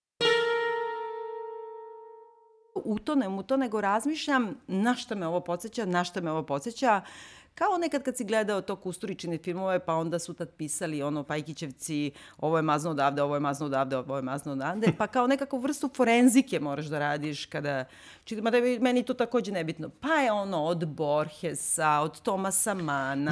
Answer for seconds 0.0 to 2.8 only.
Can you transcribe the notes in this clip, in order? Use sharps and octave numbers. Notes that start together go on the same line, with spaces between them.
A4 A#4